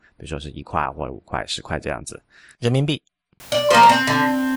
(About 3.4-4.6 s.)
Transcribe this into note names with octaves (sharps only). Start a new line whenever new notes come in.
D5
F3 A#3 C5
D4
C4
D3